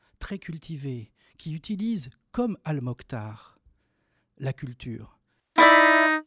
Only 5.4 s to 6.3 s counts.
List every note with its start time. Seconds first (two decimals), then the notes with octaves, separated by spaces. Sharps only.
5.58 D#4 E4 D5 E5